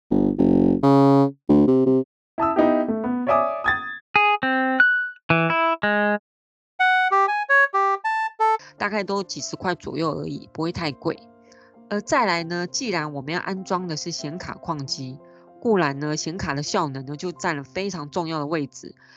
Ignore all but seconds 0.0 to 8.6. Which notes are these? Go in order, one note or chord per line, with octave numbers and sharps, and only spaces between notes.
G1
F#1
C#3
D2
C3
C3
E4 A5 D#6 E6
B3 D#4 E4 G4
A3
B3
C#5 D5 E5 G#5 D6 D#6
D#6 G#6 A6
G#4
C4
F#6
E3
E4
G#3
F#5
G4
G#5
C#5
G4
A5
A4